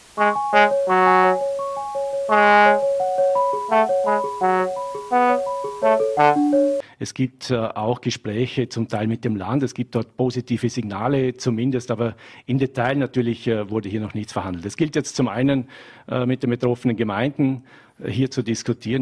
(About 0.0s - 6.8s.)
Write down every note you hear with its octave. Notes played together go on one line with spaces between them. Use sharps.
G#3 C#6
G#5
G#3 C#5
C#5
F#3 C#6
G#5
C#5
C#5
C#6
G#5
C#5
C#5
G#3 C#6
G#5
C#5
C#5
F#5
C#5
B5
G#4
A3 F#5
C#5
G#3 B5
G#4
F#3 F#5
C#5
B5
G#4
B3 F#5
C#5
B5
G#4
A3 C#5
A4
D3 F#5
D4
C#5